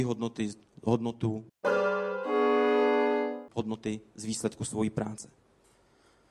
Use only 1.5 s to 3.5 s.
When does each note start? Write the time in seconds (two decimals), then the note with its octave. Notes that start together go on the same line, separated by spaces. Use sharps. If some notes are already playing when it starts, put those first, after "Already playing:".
1.65 G3 G#4 B4 C5 D5 F6
2.26 B3 D4 G#4 C#6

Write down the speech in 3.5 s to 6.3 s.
hodnoty z výsledku svojí práce.